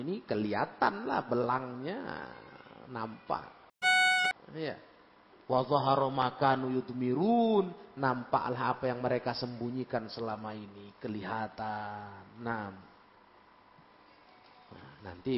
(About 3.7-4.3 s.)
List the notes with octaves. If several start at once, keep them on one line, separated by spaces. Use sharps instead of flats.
F#5